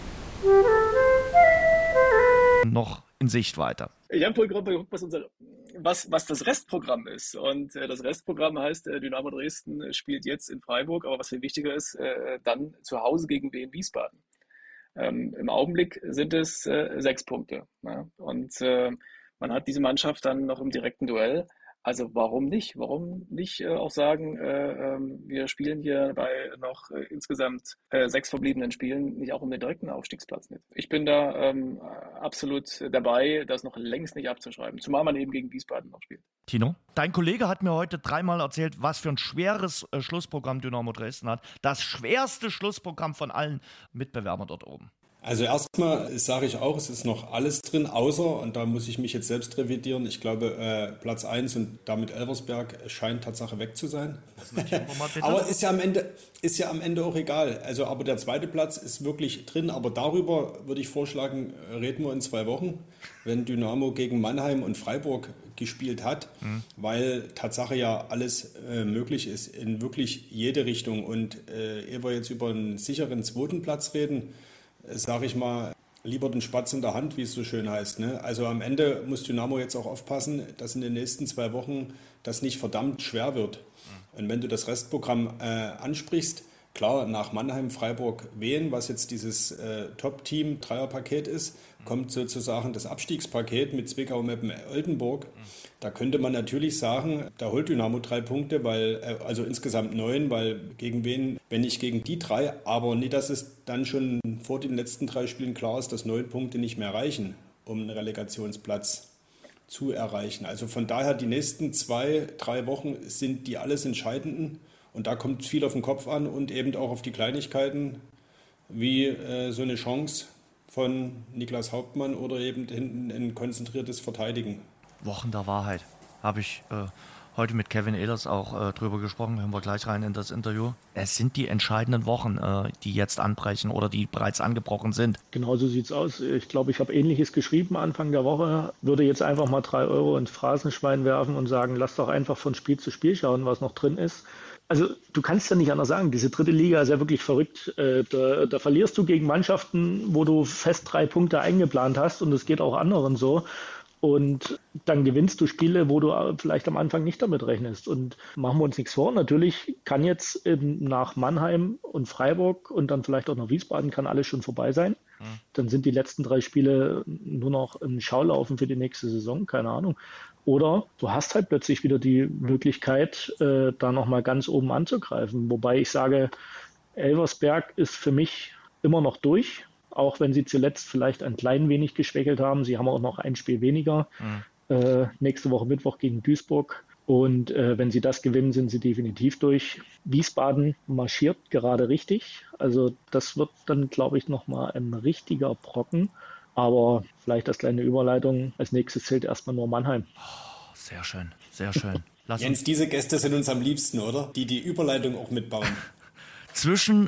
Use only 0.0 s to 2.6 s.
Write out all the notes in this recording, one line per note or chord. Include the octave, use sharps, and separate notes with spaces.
G4
B4
A4
C5
F5
E5
E5
C5
A4
B4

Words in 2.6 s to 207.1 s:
noch in Sicht weiter? Ich habe vorhin gerade geguckt, was, unser, was, was das Restprogramm ist. Und äh, das Restprogramm heißt, äh, Dynamo Dresden spielt jetzt in Freiburg, aber was viel wichtiger ist, äh, dann zu Hause gegen Wien Wiesbaden. Ähm, Im Augenblick sind es äh, sechs Punkte. Ne? Und äh, man hat diese Mannschaft dann noch im direkten Duell. Also warum nicht? Warum nicht äh, auch sagen, äh, äh, wir spielen hier bei noch äh, insgesamt äh, sechs verbliebenen Spielen nicht auch um den direkten Aufstiegsplatz mit? Ich bin da ähm, absolut dabei, das noch längst nicht abzuschreiben, zumal man eben gegen Wiesbaden noch spielt. Tino, dein Kollege hat mir heute dreimal erzählt, was für ein schweres äh, Schlussprogramm Dynamo Dresden hat. Das schwerste Schlussprogramm von allen Mitbewerbern dort oben. Also erstmal sage ich auch, es ist noch alles drin, außer, und da muss ich mich jetzt selbst revidieren, ich glaube, äh, Platz 1 und damit Elversberg scheint Tatsache weg zu sein. aber ist ja am Ende, ist ja am Ende auch egal. Also, aber der zweite Platz ist wirklich drin, aber darüber würde ich vorschlagen, reden wir in zwei Wochen, wenn Dynamo gegen Mannheim und Freiburg gespielt hat, mhm. weil Tatsache ja alles äh, möglich ist in wirklich jede Richtung. Und äh, ehe wir jetzt über einen sicheren zweiten Platz reden, sage ich mal, lieber den Spatz in der Hand, wie es so schön heißt. Ne? Also am Ende muss Dynamo jetzt auch aufpassen, dass in den nächsten zwei Wochen das nicht verdammt schwer wird. Und wenn du das Restprogramm äh, ansprichst, Klar, nach Mannheim, Freiburg, Wien, was jetzt dieses äh, Top-Team-Dreierpaket ist, kommt sozusagen das Abstiegspaket mit Zwickau, Meppen, Oldenburg. Da könnte man natürlich sagen, da holt Dynamo drei Punkte, weil, äh, also insgesamt neun, weil gegen wen, wenn nicht gegen die drei, aber nicht, dass es dann schon vor den letzten drei Spielen klar ist, dass neun Punkte nicht mehr reichen, um einen Relegationsplatz zu erreichen. Also von daher, die nächsten zwei, drei Wochen sind die alles entscheidenden. Und da kommt viel auf den Kopf an und eben auch auf die Kleinigkeiten, wie äh, so eine Chance von Niklas Hauptmann oder eben hinten ein konzentriertes Verteidigen. Wochen der Wahrheit habe ich äh, heute mit Kevin Ehlers auch äh, drüber gesprochen, hören wir gleich rein in das Interview. Es sind die entscheidenden Wochen, äh, die jetzt anbrechen oder die bereits angebrochen sind. Genau so sieht's aus. Ich glaube, ich habe ähnliches geschrieben Anfang der Woche. Würde jetzt einfach mal drei Euro ins Phrasenschwein werfen und sagen, lass doch einfach von Spiel zu Spiel schauen, was noch drin ist. Also du kannst ja nicht anders sagen, diese dritte Liga ist ja wirklich verrückt. Äh, da, da verlierst du gegen Mannschaften, wo du fest drei Punkte eingeplant hast und es geht auch anderen so. Und dann gewinnst du Spiele, wo du vielleicht am Anfang nicht damit rechnest. Und machen wir uns nichts vor. Natürlich kann jetzt nach Mannheim und Freiburg und dann vielleicht auch nach Wiesbaden kann alles schon vorbei sein. Mhm. Dann sind die letzten drei Spiele nur noch ein Schaulaufen für die nächste Saison. Keine Ahnung. Oder du hast halt plötzlich wieder die Möglichkeit, äh, da nochmal ganz oben anzugreifen. Wobei ich sage, Elversberg ist für mich immer noch durch auch wenn sie zuletzt vielleicht ein klein wenig geschwächelt haben. Sie haben auch noch ein Spiel weniger. Mhm. Äh, nächste Woche Mittwoch gegen Duisburg. Und äh, wenn sie das gewinnen, sind sie definitiv durch. Wiesbaden marschiert gerade richtig. Also das wird dann, glaube ich, nochmal ein richtiger Brocken. Aber vielleicht als kleine Überleitung. Als nächstes zählt erstmal nur Mannheim. Oh, sehr schön, sehr schön. Lass Jens, diese Gäste sind uns am liebsten, oder? Die die Überleitung auch mitbauen. Zwischen